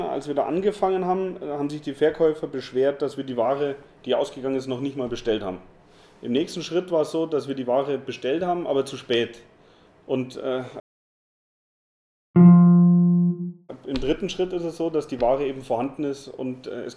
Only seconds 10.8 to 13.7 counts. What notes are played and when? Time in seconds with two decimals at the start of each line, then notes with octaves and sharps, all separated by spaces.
12.36 F3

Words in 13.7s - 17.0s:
im dritten Schritt ist es so, dass die Ware eben vorhanden ist und äh, es